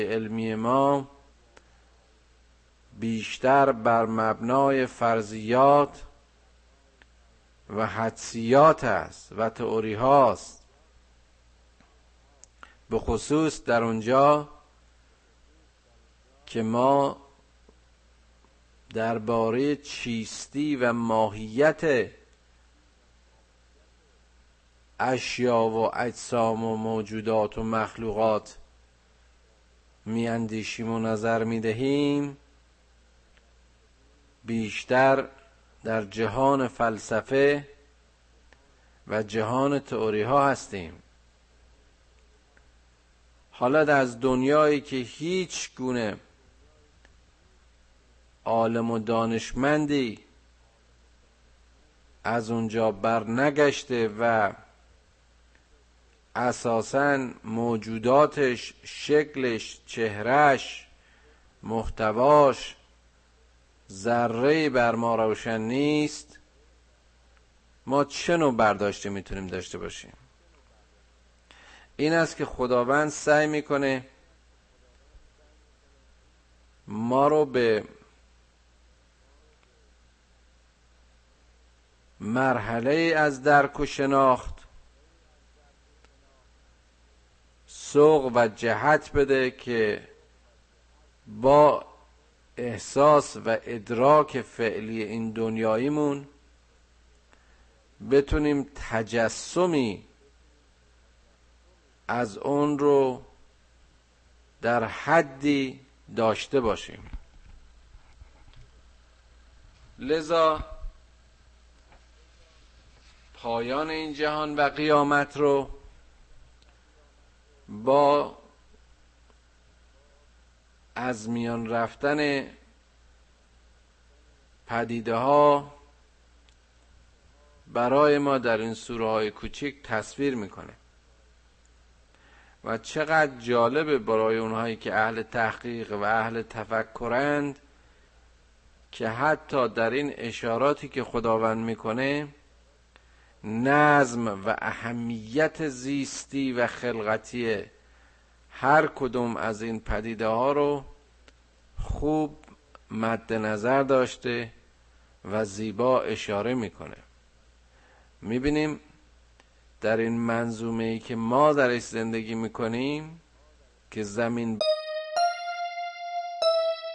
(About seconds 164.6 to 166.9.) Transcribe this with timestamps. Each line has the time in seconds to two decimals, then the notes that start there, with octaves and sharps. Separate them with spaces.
164.61 D#5
165.16 F5
166.42 E5